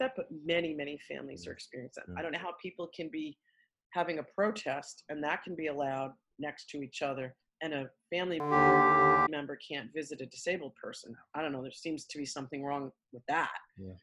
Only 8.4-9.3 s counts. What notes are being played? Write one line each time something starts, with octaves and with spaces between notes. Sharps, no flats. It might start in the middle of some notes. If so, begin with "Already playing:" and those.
Already playing: D3
D#2 G4
D#2
D3